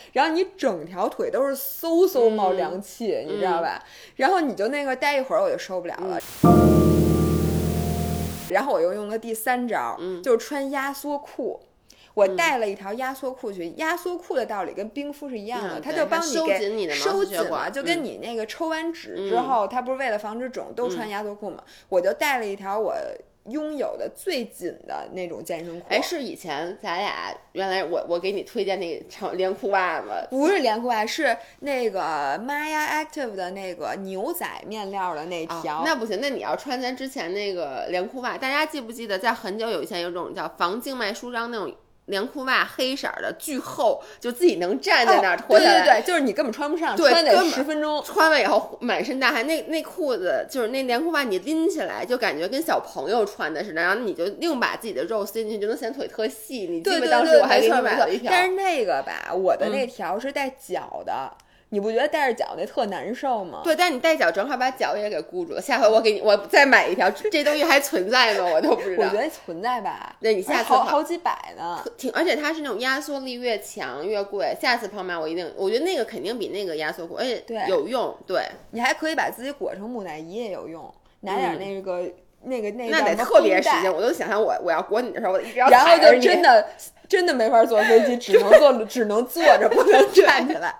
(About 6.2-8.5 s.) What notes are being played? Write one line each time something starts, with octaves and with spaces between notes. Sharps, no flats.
E1 D#3 F3 A3 F5 D6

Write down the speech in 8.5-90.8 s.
然后我又用了第三招，嗯。就是穿压缩裤。我带了一条压缩裤去，压缩裤的道理跟冰敷是一样的，嗯它就帮对它收给紧你的毛收紧了，就跟嗯你那个抽完脂之后，它不是为了防止肿都穿压缩裤嘛？我就带了一条我拥有的最紧的那种健身裤。哎，是以前咱俩原来我我给你推荐那长连裤袜吗？不是连裤袜，是那个 Maya Active 的那个牛仔面料的那啊条。那不行，那你要穿咱之前那个连裤袜，大家记不记得在很久以前有种叫防静脉舒张那种连裤袜，黑色儿的巨厚，就自己能站在那儿哦脱下来。对对对，就是你根本穿不上，对穿得十分钟。穿完以后满身大汗，那那裤子就是那连裤袜，你拎起来就感觉跟小朋友穿的似的，然后你就硬把自己的肉塞进去，就能显腿特细。你记不？对对对，当时我还给你买了一。条，但是那个吧，我的那嗯条是带脚的，你不觉得带着脚那特难受吗？对，但你带脚正好把脚也给箍住了。下回我给你， 我再买一条， 这东西还存在吗？我都不知道我觉。得存在吧。对你下次好好几百呢。挺，而且它是那种压缩力越强越贵。下次胖妈我一定，我觉得那个肯定比那个压缩裤，而且对有用。对，你还可以把自己裹成木乃伊也有用，拿点那个、那个那个嗯那得特别使劲。我都想象我我要裹你的时候，我一直要然后就真的真的没法坐飞机， 只能坐只能坐着，不能站起来。